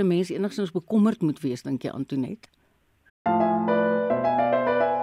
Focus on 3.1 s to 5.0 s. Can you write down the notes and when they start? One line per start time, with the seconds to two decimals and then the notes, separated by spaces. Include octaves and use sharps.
3.26 A2 F3 F5 A5
3.40 E5 G#5
3.68 B4 D5
4.10 B2 C5 E5
4.24 E5 G#5
4.38 D5 F5
4.52 C5 E5
4.67 B4 D5
4.80 E5 G#5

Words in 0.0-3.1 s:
'n mens enigstens bekommerd moet wees dink jy Antonet?